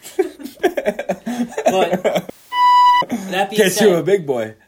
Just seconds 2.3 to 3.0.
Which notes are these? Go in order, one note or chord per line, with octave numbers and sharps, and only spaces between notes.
B5